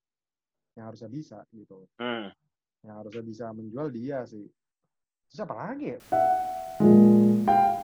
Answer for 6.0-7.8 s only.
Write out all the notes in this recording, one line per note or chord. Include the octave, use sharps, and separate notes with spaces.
E5 F#5
A#2 F3 G#3
F5 G5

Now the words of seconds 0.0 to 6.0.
Yang harusnya bisa gitu. Hmm. Yang harusnya bisa menjual dia sih. Terus apa lagi ya?